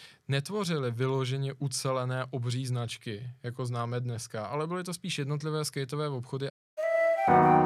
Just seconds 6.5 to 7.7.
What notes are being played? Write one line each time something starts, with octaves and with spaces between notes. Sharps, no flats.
D#5
E5
G5
D#2 D#3 F#3 B3 F#5
G5